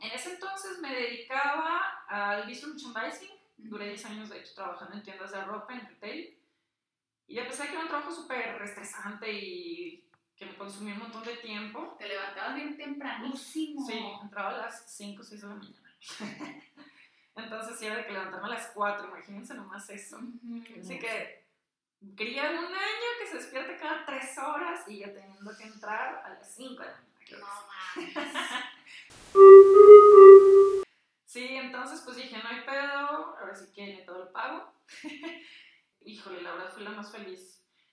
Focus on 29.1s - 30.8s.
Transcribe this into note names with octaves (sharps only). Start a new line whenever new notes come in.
G4
G#4
G4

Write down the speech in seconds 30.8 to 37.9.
Sí, entonces pues dije, no hay pedo, ahora sí que todo el pago. Híjole, la verdad fui la más feliz.